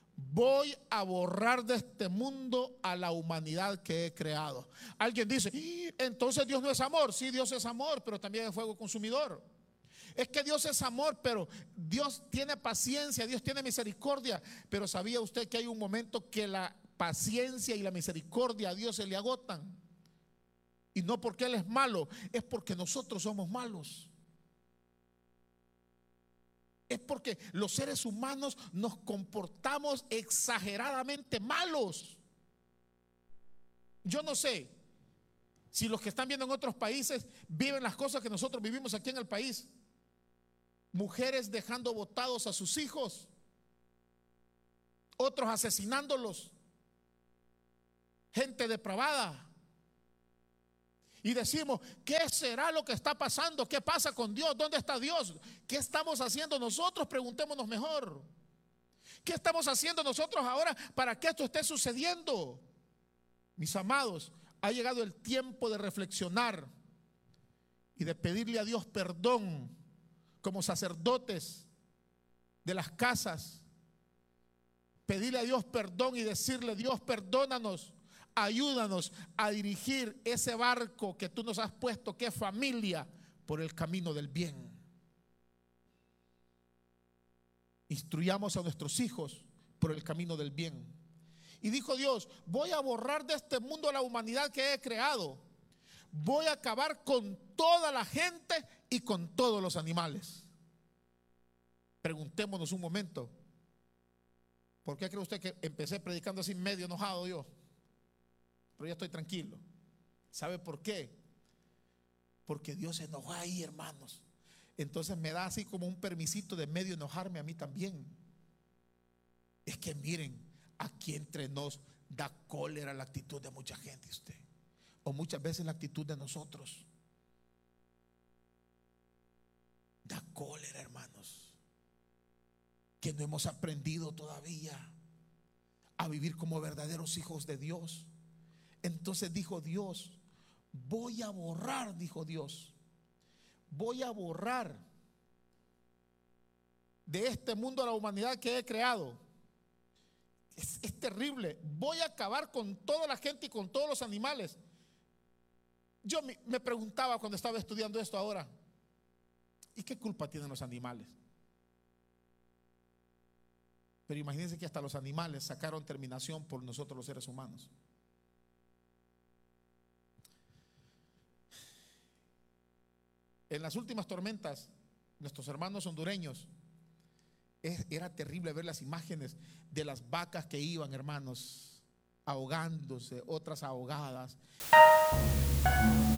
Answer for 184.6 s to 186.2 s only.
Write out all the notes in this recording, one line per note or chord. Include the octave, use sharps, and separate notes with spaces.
D#5 A#5
F1 C#2
F#5
C#2 A2